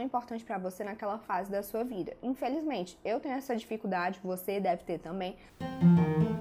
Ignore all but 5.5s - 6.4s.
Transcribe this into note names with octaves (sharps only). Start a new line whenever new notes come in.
C4
F3
D#3
A3